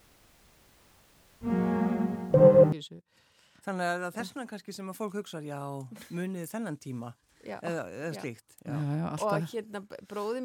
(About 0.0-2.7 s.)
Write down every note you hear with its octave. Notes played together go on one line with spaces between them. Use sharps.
F#3 G#3 A#3
D3 D#3 G3 C5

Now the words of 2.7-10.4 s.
þessu. Þannig að þess vegna kannski sem að fólk hugsa já, muniði þennan tíma já, eða, eða slíkt já. Og hérna bróði